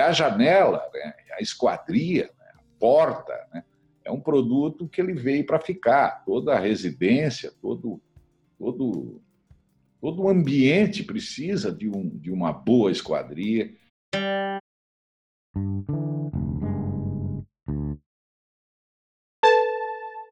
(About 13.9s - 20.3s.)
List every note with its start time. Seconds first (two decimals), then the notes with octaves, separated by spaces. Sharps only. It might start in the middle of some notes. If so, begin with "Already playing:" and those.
14.13 G3
15.56 G2
15.89 D3 E3
16.33 F1 D2
16.62 F#1 G2 G#3
17.68 D2
19.43 A4 B4 A5